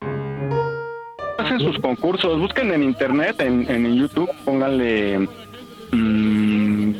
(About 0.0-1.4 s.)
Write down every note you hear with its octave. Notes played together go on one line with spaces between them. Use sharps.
C#2
C#3
A#4
D5